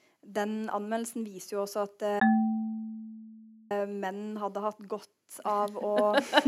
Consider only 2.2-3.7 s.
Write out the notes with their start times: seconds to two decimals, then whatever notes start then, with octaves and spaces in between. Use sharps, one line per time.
2.21 A3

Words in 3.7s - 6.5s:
menn hadde hatt godt av å